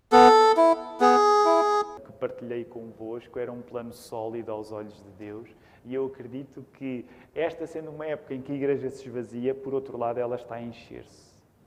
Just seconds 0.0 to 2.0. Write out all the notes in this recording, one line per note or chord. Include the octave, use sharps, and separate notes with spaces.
B3 A4
E4
B3 G#4
E4